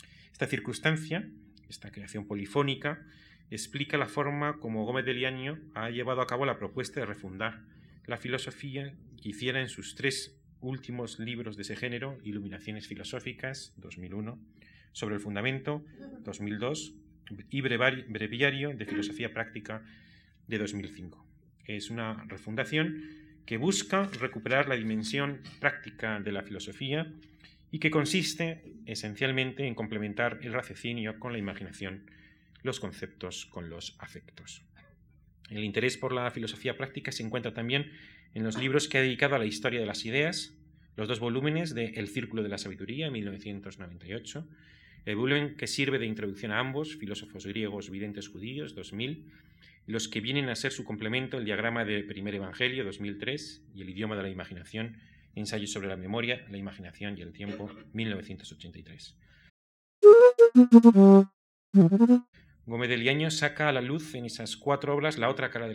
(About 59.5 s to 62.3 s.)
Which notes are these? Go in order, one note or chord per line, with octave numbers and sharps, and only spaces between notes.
G#4
A#4
B4
A#4
B3
A#3
A#3
G3
G3
E3
G3
A#3
B3